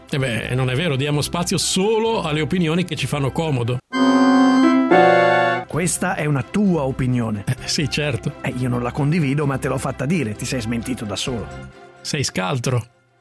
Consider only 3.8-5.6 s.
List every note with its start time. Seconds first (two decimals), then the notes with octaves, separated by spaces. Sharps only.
3.93 C#3 F#3 B3 C4 C6 G6
4.63 E4
4.91 B2 F3 F#4 C#5 D5 F5 F#5 A5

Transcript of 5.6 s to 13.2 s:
Questa è una tua opinione. Eh, sì, certo. Eh, io non la condivido, ma te l'ho fatta dire, ti sei smentito da solo. Sei scaltro.